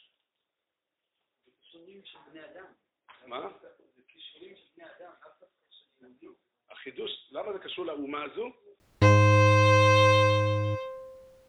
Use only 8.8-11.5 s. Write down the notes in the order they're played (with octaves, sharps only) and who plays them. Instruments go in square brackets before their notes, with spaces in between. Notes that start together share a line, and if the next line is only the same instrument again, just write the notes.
[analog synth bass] G#2 [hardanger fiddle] C5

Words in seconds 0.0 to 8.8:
זה כישורים של בני אדם. מה? זה כישורים של בני אדם, אף אחד של יהודים. החידוש, למה זה קשור לאומה הזו?